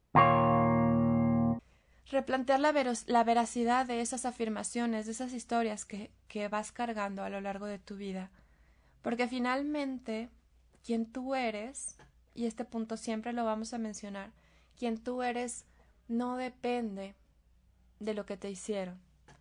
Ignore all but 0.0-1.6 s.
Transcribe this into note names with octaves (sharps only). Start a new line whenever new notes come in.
D#2 A#2 A#3 C#5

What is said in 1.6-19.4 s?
replantear la, la veracidad de esas afirmaciones, de esas historias que, que vas cargando a lo largo de tu vida. Porque finalmente, quien tú eres, y este punto siempre lo vamos a mencionar, quien tú eres no depende de lo que te hicieron.